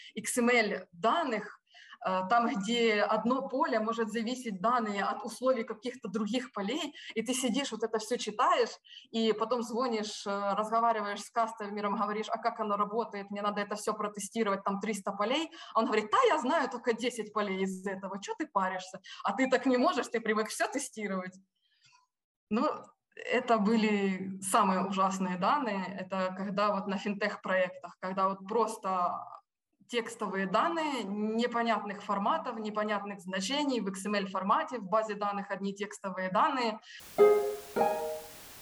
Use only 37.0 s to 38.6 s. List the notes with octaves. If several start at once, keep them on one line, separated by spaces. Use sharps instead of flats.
G#4 C5 F5
A#4 D#5 G#5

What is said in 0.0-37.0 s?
XML данных, там, где одно поле может зависеть данные от условий каких-то других полей, и ты сидишь, вот это все читаешь, и потом звонишь, э, разговариваешь с кастомером, говоришь, а как оно работает, мне надо это все протестировать, там 300 полей. Он говорит, да, я знаю только 10 полей из этого, что ты паришься? А ты так не можешь, ты привык все тестировать. Ну, это были самые ужасные данные, это когда вот на финтех-проектах, когда вот просто текстовые данные непонятных форматов, непонятных значений в XML формате, в базе данных одни текстовые данные,